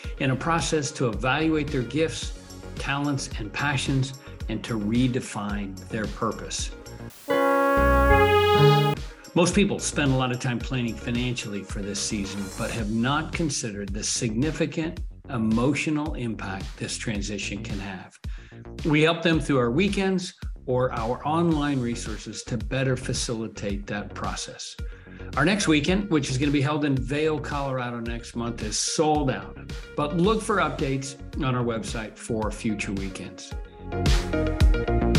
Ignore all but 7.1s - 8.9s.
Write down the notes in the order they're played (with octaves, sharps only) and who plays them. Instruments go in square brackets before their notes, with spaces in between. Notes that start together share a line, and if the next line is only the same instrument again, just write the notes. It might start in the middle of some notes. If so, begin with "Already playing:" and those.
[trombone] C#4 [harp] F4 B4
[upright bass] B1 [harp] G#3
[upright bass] F#2 [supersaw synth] G#4
[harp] D3 G#3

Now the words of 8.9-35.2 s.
Most people spend a lot of time planning financially for this season, but have not considered the significant emotional impact this transition can have. We help them through our weekends or our online resources to better facilitate that process. Our next weekend, which is going to be held in Vail, Colorado next month, is sold out. But look for updates on our website for future weekends.